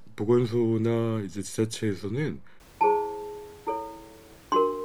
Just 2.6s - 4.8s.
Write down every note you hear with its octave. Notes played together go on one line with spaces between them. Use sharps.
E4 G#4 C5 A5
E4 A4 C#5
D4 F#4 A#4 C6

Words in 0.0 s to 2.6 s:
보건소나 이제 지자체에서는